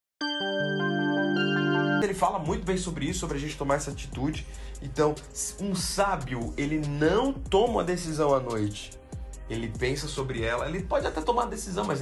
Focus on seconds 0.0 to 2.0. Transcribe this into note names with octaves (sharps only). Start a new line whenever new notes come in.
D4 G6
G3
D3
F4
D4
G3
D3 F6
F4
D4